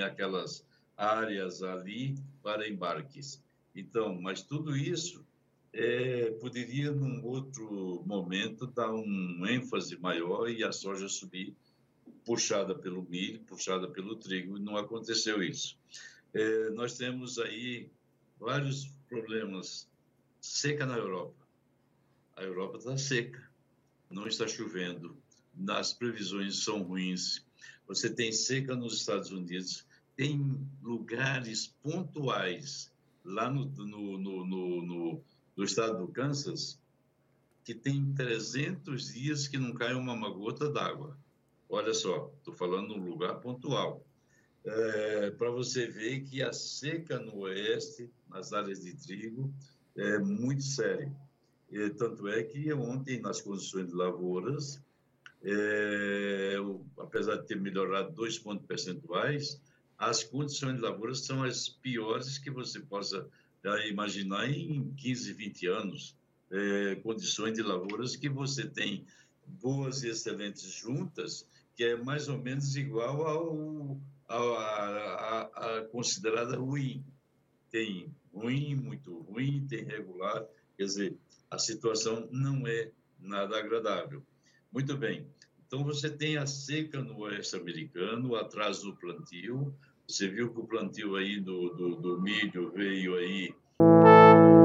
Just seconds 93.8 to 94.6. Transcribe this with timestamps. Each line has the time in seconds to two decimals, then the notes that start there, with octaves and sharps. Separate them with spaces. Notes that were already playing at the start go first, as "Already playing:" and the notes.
Already playing: A2 E3
94.03 A4